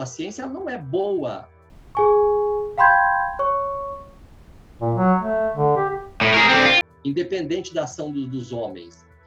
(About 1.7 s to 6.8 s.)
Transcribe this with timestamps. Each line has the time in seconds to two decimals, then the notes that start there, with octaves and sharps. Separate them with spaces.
1.95 G#4 G#5 C#6
2.78 F5 G5 B5 C6 G6 G#6
3.39 C#5 C#6
4.81 A#2
4.95 F#3
5.21 A3
5.55 D3
5.76 G4
6.21 A2
6.34 G#4 A#4
6.49 D3 C4
6.65 F4